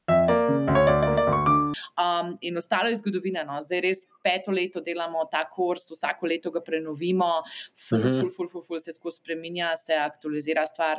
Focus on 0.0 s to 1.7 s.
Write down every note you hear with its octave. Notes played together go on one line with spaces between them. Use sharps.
F2 E5
A#3 D5
C#3
D2
C#5
D2 D5
A#3 D5
D5
D2
C#6
D3 D6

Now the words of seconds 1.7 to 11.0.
Um, in ostalo je zgodovina. No. Zdaj res peto leto delamo ta kurs, vsako leto ga prenovimo, ful, Mhm. ful, ful, ful, ful se skozi spreminja, se aktualizira stvar.